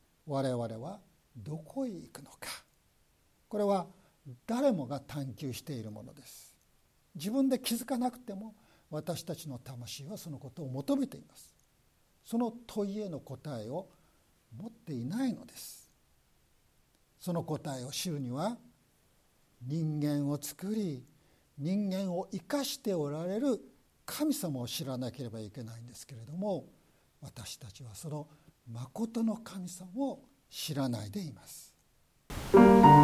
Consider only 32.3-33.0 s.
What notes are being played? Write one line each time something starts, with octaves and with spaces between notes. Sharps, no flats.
G3 A#3
D3 A#5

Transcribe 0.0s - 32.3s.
我々はどこへ行くのか。これは誰もが探求しているものです。自分で気づかなくても私たちの魂はそのことを求めています。その問いへの答えを持っていないのです。その答えを知るには人間を作り人間を生かしておられる神様を知らなければいけないんですけれども私たちはそのまことの神様を知らないでいます。